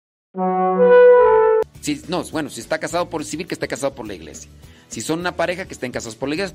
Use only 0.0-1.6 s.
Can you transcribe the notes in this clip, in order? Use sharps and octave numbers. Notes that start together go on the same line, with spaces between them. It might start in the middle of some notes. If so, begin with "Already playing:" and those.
F#3
B4
A4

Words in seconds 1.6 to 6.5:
Si, no, bueno, si está casado por civil, que esté casado por la iglesia. Si son una pareja, que estén casados por la iglesia.